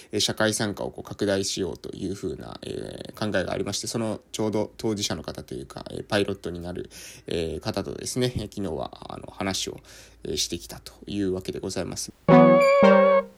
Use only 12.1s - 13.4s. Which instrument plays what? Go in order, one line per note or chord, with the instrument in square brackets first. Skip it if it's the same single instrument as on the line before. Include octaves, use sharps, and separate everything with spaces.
[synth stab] E3 F#3 B3 [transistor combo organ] C#5
[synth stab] D7
G3 A#4 C5